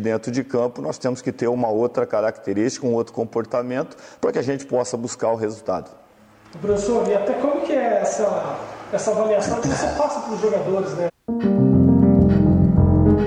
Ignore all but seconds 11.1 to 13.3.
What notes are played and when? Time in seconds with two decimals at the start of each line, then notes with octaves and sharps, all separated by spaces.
11.28 A#3
11.43 G3
11.58 C3
11.73 F2
11.88 A#3
12.02 G3
12.18 F1
12.32 D#3
12.46 F2
12.61 F1
12.77 F1
12.91 D#3
13.06 G#3